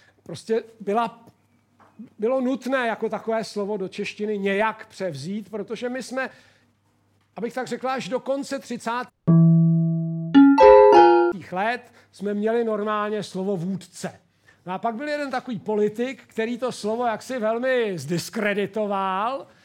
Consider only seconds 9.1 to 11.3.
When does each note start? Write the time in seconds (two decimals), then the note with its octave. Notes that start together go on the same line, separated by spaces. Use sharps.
9.28 E3
10.34 C#4
10.58 G#4 C5 A5 B5
10.92 F4 B4 G#5 A#5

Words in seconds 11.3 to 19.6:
let jsme měli normálně slovo vůdce. No a pak byl jeden takový politik, který to slovo jaksi velmi zdiskreditoval